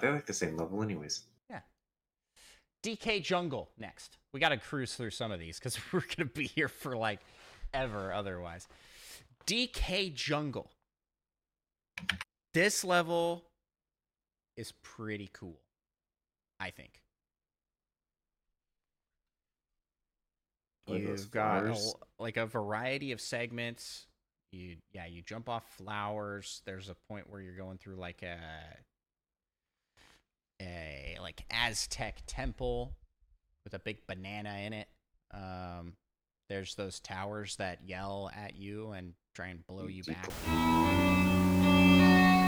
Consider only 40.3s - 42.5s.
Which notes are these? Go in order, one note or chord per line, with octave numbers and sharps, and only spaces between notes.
E2 E4
F#2 D4
F#2
D4
F#4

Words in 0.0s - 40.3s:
They're like the same level anyways. Yeah. DK Jungle next. We got to cruise through some of these because we're going to be here for like ever otherwise. DK Jungle. This level is pretty cool, I think. You've got a like a variety of segments. You yeah, you jump off flowers. There's a point where you're going through like a a like Aztec temple with a big banana in it. Um, there's those towers that yell at you and try and blow you, You- you back